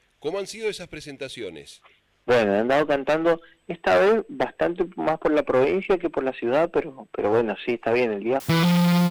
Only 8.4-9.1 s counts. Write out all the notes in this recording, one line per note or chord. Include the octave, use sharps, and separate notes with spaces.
E3
F3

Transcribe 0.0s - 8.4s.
¿Cómo han sido esas presentaciones? Bueno, he andado cantando esta vez bastante más por la provincia que por la ciudad, pero pero bueno, sí, está bien. El día